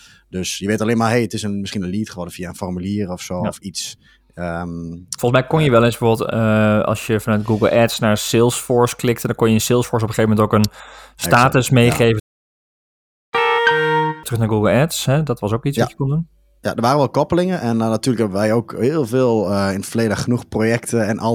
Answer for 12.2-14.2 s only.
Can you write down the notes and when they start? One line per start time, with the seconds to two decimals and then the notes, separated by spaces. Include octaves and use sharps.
13.35 G4 A4 A#4
13.67 D#3 A#5 G6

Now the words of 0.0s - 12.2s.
Dus je weet alleen maar, hey, het is een, misschien een lead geworden via een formulier of zo, ja. of iets. Um, Volgens mij kon je wel eens bijvoorbeeld, uh, als je vanuit Google Ads naar Salesforce klikte, dan kon je in Salesforce op een gegeven moment ook een status meegeven ja.